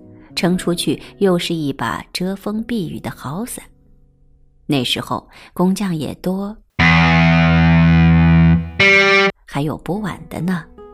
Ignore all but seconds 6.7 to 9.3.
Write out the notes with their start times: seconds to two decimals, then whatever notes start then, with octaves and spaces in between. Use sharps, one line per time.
6.80 E2
8.80 G3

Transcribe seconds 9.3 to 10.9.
还有补碗的呢。